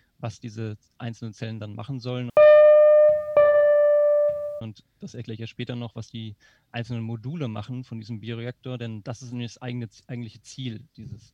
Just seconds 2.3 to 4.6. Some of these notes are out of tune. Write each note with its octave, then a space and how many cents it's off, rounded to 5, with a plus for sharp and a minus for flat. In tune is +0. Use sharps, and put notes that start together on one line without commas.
D5 +45
D5 +5